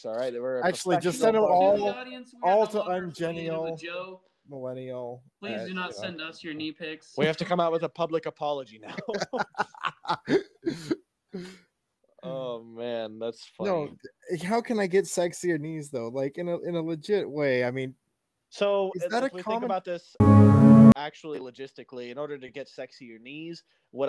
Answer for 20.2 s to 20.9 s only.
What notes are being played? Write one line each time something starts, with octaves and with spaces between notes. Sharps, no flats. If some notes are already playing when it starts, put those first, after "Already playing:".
Already playing: G#2 G#3 C#4
C#3 E3 A3 C#4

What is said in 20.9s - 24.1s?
actually logistically, in order to get sexier knees, what